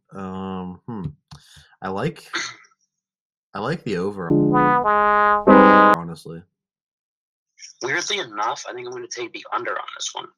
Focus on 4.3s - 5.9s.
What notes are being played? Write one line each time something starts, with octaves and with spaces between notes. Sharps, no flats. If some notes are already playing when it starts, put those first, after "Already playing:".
Already playing: D3 F3 G#3
B3
G#3
G3 G#3 C4 D#4 G4 B4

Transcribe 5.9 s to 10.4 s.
Honestly, Weirdly enough, I think I'm going to take the under on this one.